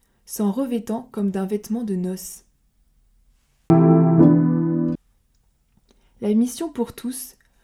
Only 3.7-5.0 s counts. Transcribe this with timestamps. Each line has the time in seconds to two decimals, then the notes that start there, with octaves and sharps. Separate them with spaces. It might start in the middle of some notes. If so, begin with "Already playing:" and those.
Already playing: C3 E3 F3 A3 E4 G4
4.18 E3 B3 D4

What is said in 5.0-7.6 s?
La mission pour tous